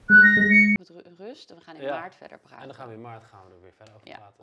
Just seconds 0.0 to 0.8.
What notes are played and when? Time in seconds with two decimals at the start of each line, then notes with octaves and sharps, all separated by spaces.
0.09 G#3 F#6
0.23 A#6
0.37 G#3 A#6
0.50 C#7